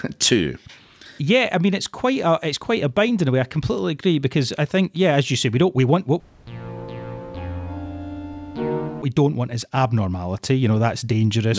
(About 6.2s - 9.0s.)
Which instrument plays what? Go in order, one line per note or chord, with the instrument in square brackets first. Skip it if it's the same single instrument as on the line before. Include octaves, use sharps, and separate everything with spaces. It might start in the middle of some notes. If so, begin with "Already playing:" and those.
[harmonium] F#2 F3 [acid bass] A#2
[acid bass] A#2
[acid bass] F2 [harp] C#4 G#5
[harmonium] D4 F5
[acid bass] D3 [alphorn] D#3 [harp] A#3 F#4 A#4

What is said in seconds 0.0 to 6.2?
too. Yeah, I mean it's quite a it's quite a bind in a way. I completely agree because I think yeah, as you say, we don't we want what